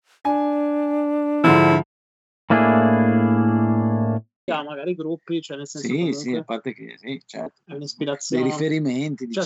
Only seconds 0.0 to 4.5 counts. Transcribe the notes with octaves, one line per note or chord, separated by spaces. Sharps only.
D4 G#5
G#2 D3 F3 E4
A2 A#3 D4 E4 F4 G#4